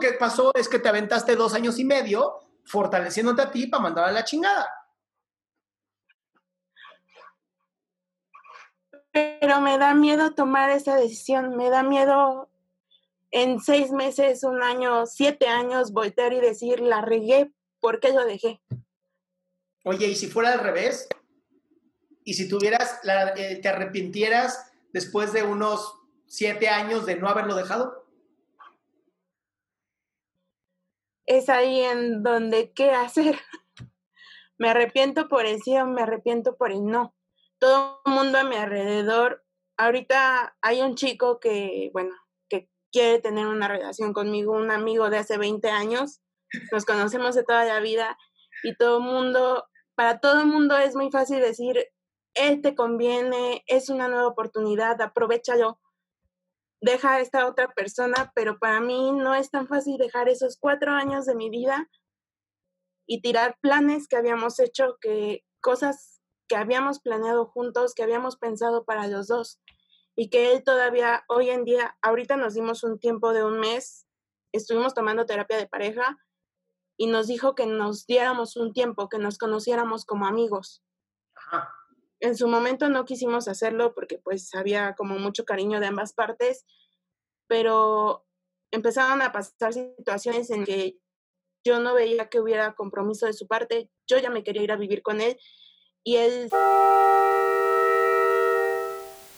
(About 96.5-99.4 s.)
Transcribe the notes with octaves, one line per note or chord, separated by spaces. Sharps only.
G4 A#4 E5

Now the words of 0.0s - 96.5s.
que pasó es que te aventaste dos años y medio fortaleciéndote a ti para mandar a la chingada. Pero me da miedo tomar esa decisión, me da miedo en seis meses, un año, siete años, voltear y decir, la regué, ¿por qué lo dejé? Oye, ¿y si fuera al revés? ¿Y si tuvieras, la- eh, te arrepintieras después de unos siete años de no haberlo dejado? Es ahí en donde, ¿qué hacer? Me arrepiento por el sí o me arrepiento por el no. Todo el mundo a mi alrededor, ahorita hay un chico que, bueno, que quiere tener una relación conmigo, un amigo de hace 20 años, nos conocemos de toda la vida y todo el mundo, para todo el mundo es muy fácil decir, él te conviene, es una nueva oportunidad, aprovechalo, deja a esta otra persona, pero para mí no es tan fácil dejar esos cuatro años de mi vida y tirar planes que habíamos hecho, que cosas que habíamos planeado juntos, que habíamos pensado para los dos y que él todavía hoy en día, ahorita nos dimos un tiempo de un mes, estuvimos tomando terapia de pareja y nos dijo que nos diéramos un tiempo, que nos conociéramos como amigos. Ajá. En su momento no quisimos hacerlo porque pues había como mucho cariño de ambas partes, pero empezaron a pasar situaciones en que yo no veía que hubiera compromiso de su parte, yo ya me quería ir a vivir con él y él